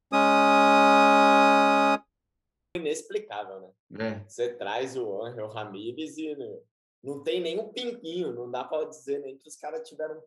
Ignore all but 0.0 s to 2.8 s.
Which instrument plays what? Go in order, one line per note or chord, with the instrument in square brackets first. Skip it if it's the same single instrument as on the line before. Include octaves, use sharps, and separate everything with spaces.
[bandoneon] G#3 C#4 D#6